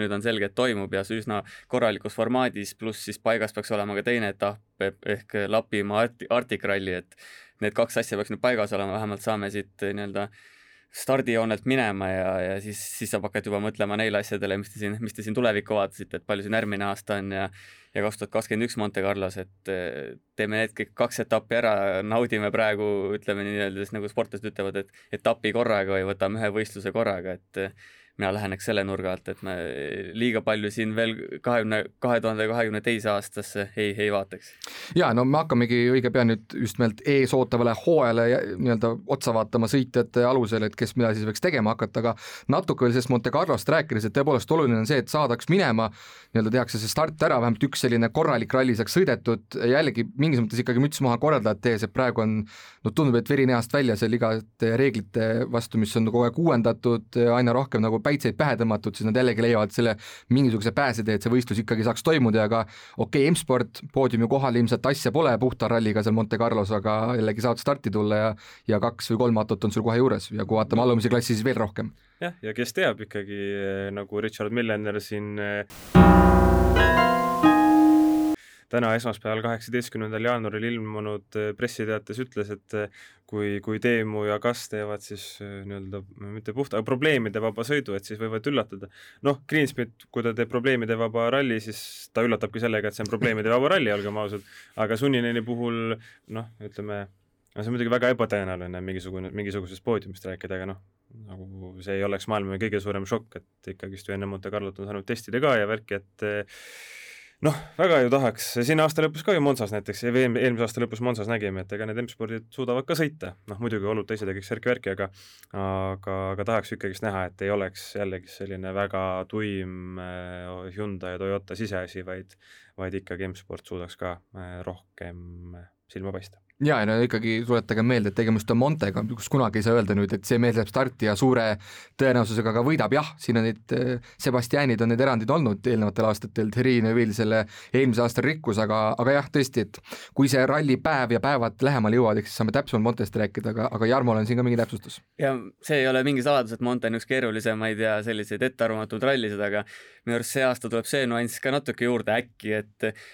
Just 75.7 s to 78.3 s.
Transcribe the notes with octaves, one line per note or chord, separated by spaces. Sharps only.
B1 F2
B4 C5 E5 A#5 G#6
F5 C6
D#4 G#5